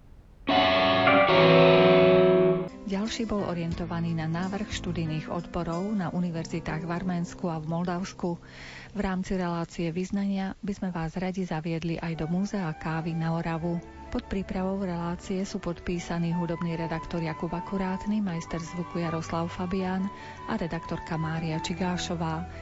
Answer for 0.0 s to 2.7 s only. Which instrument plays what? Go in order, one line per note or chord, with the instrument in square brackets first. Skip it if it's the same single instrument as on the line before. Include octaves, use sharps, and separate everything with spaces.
[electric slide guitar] C#4 E5 F#5
[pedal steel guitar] G4 D5 F5
[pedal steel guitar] E3 [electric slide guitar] F#4 C#5 E5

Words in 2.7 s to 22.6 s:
ďalší bol orientovaný na návrh študijných odborov na univerzitách v Arménsku a v Moldavsku. V rámci relácie vyznania by sme vás radi zaviedli aj do Múzea kávy na Oravu. Pod prípravou relácie sú podpísaní hudobný redaktor Jakub Akurátny, majster zvuku Jaroslav Fabián a redaktorka Mária Čigášová.